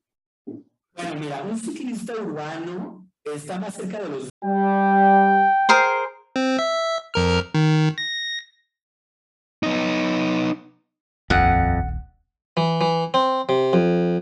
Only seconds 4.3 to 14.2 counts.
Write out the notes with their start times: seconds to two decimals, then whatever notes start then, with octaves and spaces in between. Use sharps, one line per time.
4.45 G3 G5
5.69 G#4 A#4 C5
6.36 C4
6.59 E5
7.14 F2 A#4 F6
7.54 D#3
7.98 A#6
9.63 B3 D#4
11.30 D#1 A#1 F2 F#5
12.57 E3
12.81 E3
13.14 C4
13.49 C3
13.73 F2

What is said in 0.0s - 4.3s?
Bueno, mira, un ciclista urbano está más cerca de los